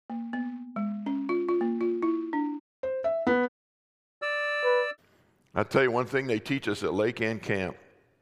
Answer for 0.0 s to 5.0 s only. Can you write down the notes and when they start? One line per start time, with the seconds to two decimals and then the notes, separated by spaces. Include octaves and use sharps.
0.10 A#3
0.33 B3
0.76 G#3
1.06 C#4
1.29 F4
1.49 F4
1.61 A#3
1.81 F4
2.02 E4
2.33 D4
2.83 C5
3.04 E5
3.27 B3
4.22 D5 E6
4.64 B4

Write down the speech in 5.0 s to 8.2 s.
I'll tell you one thing they teach us at Lake Ann Camp.